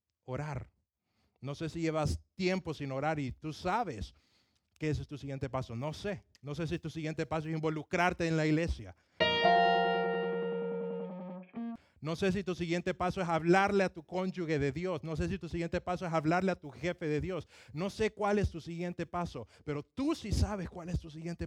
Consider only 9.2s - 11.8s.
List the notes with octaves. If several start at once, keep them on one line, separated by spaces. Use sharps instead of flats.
F2 A#2 A#4 D#5
F3 F#3 C5 F5 G5
A#3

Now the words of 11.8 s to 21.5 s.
No sé si tu siguiente paso es hablarle a tu cónyuge de Dios. No sé si tu siguiente paso es hablarle a tu jefe de Dios. No sé cuál es tu siguiente paso, pero tú sí sabes cuál es tu siguiente